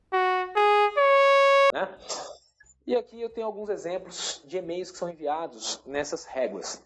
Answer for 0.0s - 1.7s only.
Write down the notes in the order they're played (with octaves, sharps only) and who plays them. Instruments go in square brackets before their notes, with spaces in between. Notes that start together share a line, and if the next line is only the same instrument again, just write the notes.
[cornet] F#4
G#4
C#5